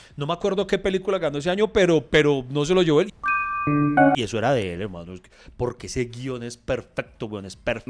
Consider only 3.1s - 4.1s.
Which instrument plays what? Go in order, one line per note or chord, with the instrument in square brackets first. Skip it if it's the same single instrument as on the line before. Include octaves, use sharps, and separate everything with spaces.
[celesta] D6 G6 D#7
[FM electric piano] D3
[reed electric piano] C#4 [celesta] D#5 [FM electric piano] F#5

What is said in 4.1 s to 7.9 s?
Y eso era de él, hermano. Es que- Porque ese guion es perfecto, weón. Es perfecto.